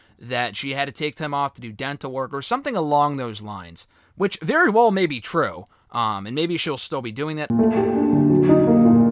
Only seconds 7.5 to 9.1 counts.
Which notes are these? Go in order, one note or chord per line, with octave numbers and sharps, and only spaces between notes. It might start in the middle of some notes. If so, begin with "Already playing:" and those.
Already playing: A#2
A3
G4
D4
D3
F#3
D#4
A#3
A#2